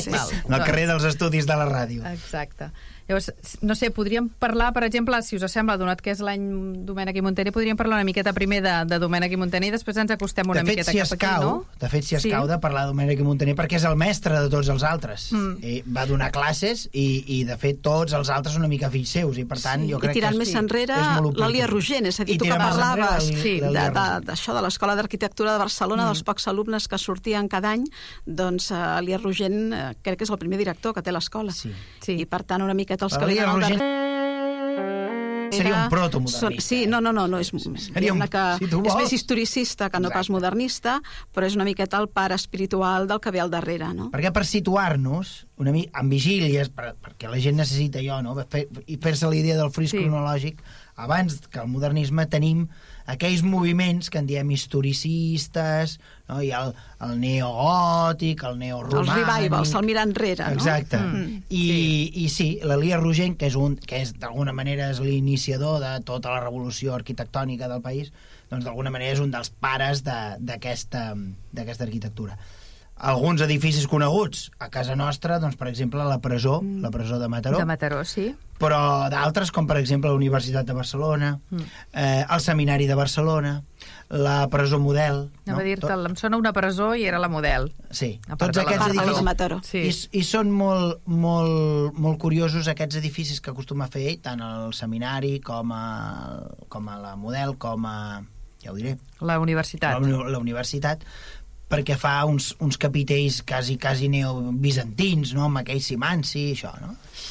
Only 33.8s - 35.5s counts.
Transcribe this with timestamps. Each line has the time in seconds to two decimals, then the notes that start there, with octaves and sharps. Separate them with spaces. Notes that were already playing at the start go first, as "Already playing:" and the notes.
Already playing: C#4
34.77 G3
35.08 A#3